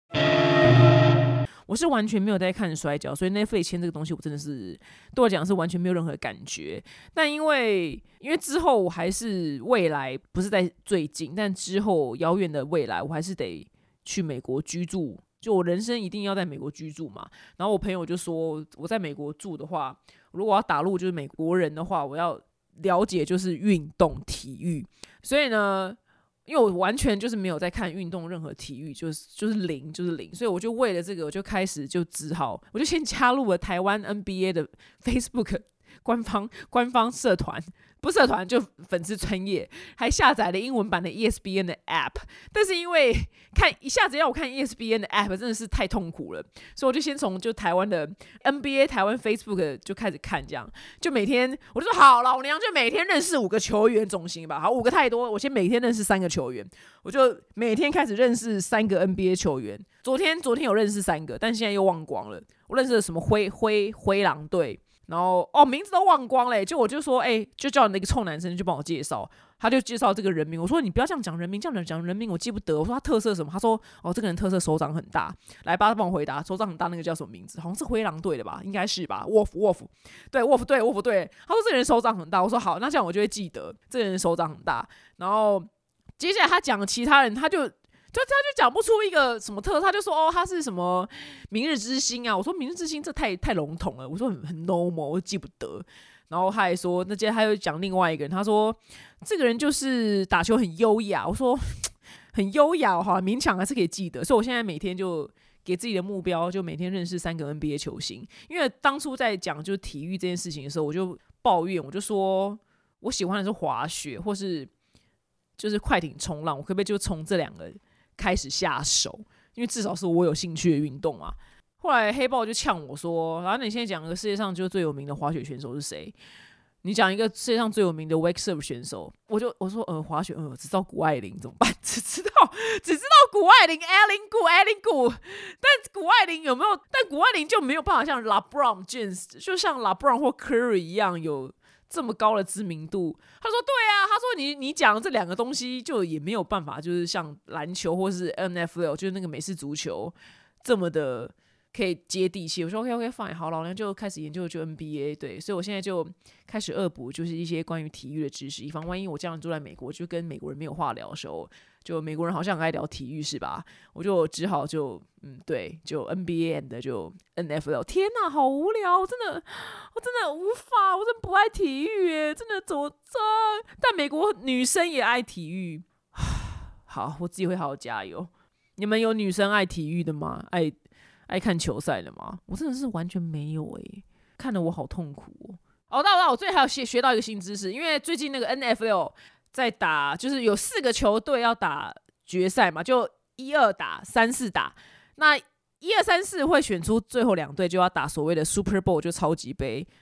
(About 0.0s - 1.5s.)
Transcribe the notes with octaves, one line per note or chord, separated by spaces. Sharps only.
D3 C#4 F4 D#5 E5
B2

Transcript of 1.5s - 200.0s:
我是完全没有在看摔跤，所以 Netflix 签这个东西，我真的是 对我讲是完全没有任何感觉。但因为因为之后我还是未来不是在最近，但之后遥远的未来，我还是得去美国居住。就我人生一定要在美国居住嘛。然后我朋友就说，我在美国住的话，如果要打入就是美国人的话，我要了解就是运动体育。所以呢。因为我完全就是没有在看运动，任何体育就是就是零就是零，所以我就为了这个，我就开始就只好，我就先加入了台湾 NBA 的 Facebook 官方官方社团。不社团就粉丝专业，还下载了英文版的 ESPN 的 App，但是因为 看一下子要我看 ESPN 的 App 真的是太痛苦了，所以我就先从就台湾的 NBA 台湾 Facebook 就开始看，这样。就每天我就说好，老娘就每天认识五个球员总行吧，好五个太多，我先每天认识三个球员，我就每天开始认识三个 NBA 球员，昨天昨天有认识三个，但现在又忘光了，我认识了什么灰灰灰狼队。然后哦，名字都忘光嘞，就我就说，哎，就叫那个臭男生就帮我介绍，他就介绍这个人名。我说你不要这样讲人名，这样讲人名我记不得。我说他特色什么？他说哦，这个人特色手掌很大。来吧，他帮我回答，手掌很大那个叫什么名字？好像是灰狼队的吧？应该是吧？Wolf Wolf，对 Wolf 对 Wolf 对。他说这个人手掌很大。我说好，那这样我就会记得这个人手掌很大。然后接下来他讲其他人，他就。就他就讲不出一个什么特，他就说哦，他是什么明日之星啊？我说明日之星这太太笼统了，我说很很 normal，我记不得。然后他还说，那接着他又讲另外一个人，他说这个人就是打球很优雅。我说很优雅哈，勉强还是可以记得。所以我现在每天就 给自己的目标，就每天认识三个 NBA 球星。因为当初在讲就是体育这件事情的时候，我就抱怨，我就说我喜欢的是滑雪，或是就是快艇冲浪，我可不可以就冲这两个？开始下手，因为至少是我有兴趣的运动啊。后来黑豹就呛我说：“然后你现在讲个世界上就最有名的滑雪选手是谁？你讲一个世界上最有名的 wake surf 选手。”我就我说：“呃，滑雪，呃，只知道谷爱凌怎么办？只知道 只知道谷爱凌，Ellen 谷，Ellen 谷。但谷爱凌有没有？但谷爱凌就没有办法像 LeBron James，就像 LeBron 或 Curry 一样有。” 这么高的知名度，他说对啊，他说你你讲这两个东西就也没有办法，就是像篮球或是 N F L，就是那个美式足球 这么的可以接地气。我说 OK OK fine，好，老娘就开始研究就 NBA。对，所以我现在就开始恶补，就是一些关于体育的知识，以防万一我这样住在美国，就跟美国人没有话聊的时候，就美国人好像很爱聊体育是吧？我就只好就嗯，对，就 NBA 的就 NFL。天哪，好无聊，真的，我真的无法，我真的不爱体育，耶，真的怎么这？但美国女生也爱体育。好，我自己会好好加油。你们有女生爱体育的吗？爱爱看球赛的吗？我真的是完全没有诶，看得我好痛苦哦。哦，那那我最近还有学学到一个新知识，因为最近那个 NFL 在打，就是有四个球队要打决赛嘛，就一二打，三四打。那 一二三四会选出最后两队，就要打所谓的 Super Bowl，就超级杯。